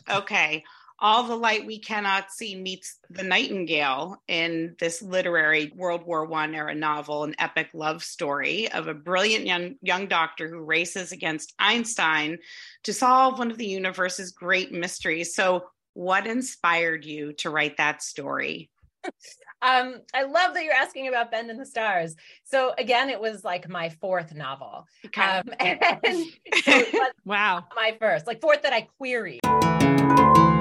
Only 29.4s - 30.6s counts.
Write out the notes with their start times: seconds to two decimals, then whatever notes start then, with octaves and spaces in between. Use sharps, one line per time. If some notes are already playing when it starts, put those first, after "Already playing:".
29.44 D2 B4
29.62 E3
29.80 C#3
29.98 D2
30.10 B4
30.17 D2 C5
30.35 E3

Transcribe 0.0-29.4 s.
acclaimed. Okay. All the Light We Cannot See meets The Nightingale in this literary World War One era novel, an epic love story of a brilliant young, young doctor who races against Einstein to solve one of the universe's great mysteries. So, what inspired you to write that story? Um, I love that you're asking about Bend in the Stars. So again, it was like my fourth novel. Okay. Um, and so wow. My first, like fourth that I queried.